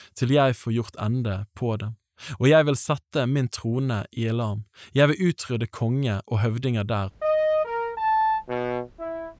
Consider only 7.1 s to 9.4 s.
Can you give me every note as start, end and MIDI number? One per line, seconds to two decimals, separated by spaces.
7.22 7.65 75
7.65 7.91 70
7.98 8.36 81
8.48 8.79 47
8.99 9.29 64